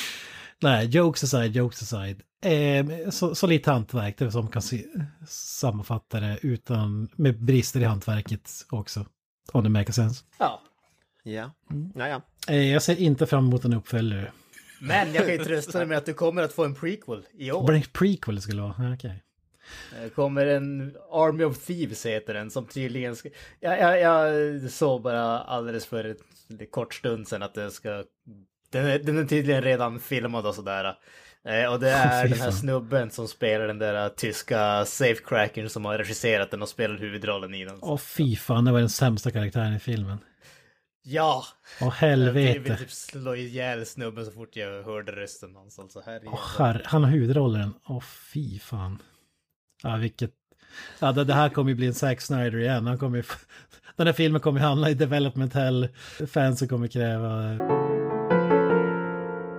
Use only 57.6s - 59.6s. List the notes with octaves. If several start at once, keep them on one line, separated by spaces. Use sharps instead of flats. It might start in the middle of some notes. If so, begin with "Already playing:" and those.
Already playing: E3 C#4 F#4
C#3 A4
A3
A3
F3 B4
C#4 A4
F3 A#4